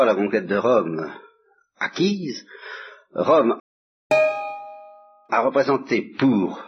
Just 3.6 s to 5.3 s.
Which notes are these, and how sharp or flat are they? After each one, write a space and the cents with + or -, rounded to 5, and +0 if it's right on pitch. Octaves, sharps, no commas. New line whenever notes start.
D#5 +0 G#5 -35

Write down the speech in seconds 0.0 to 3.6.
la conquête de Rome acquise, Rome